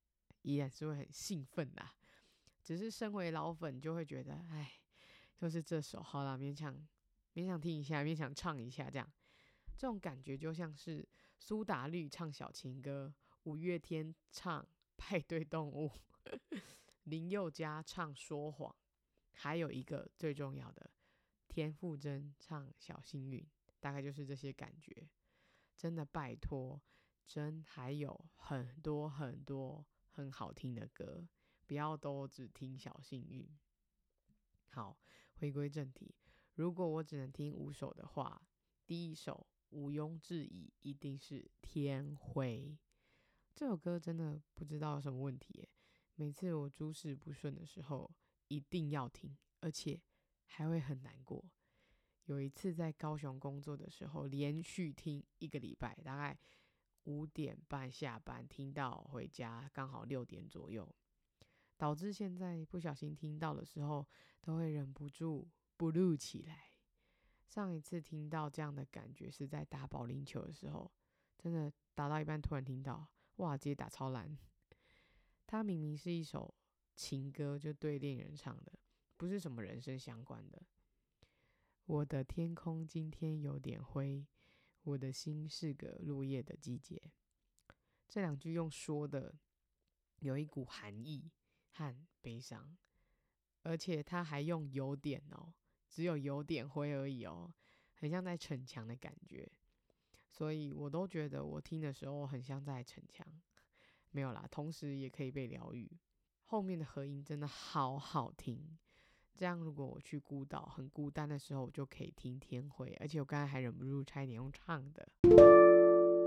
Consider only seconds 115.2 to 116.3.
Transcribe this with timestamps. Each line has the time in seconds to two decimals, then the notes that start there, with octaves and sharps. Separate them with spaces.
115.24 F4
115.31 A4
115.38 D5